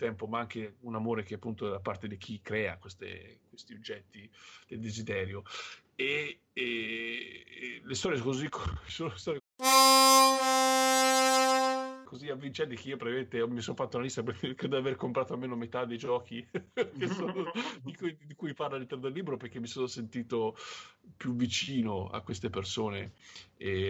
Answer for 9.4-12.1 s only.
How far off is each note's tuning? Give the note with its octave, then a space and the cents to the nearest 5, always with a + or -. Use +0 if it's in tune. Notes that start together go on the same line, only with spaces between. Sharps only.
C4 +30
C4 +5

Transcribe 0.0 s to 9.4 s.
tempo, ma anche un amore che appunto è da parte di chi crea queste- questi oggetti del desiderio. E, e- le storie così sono storie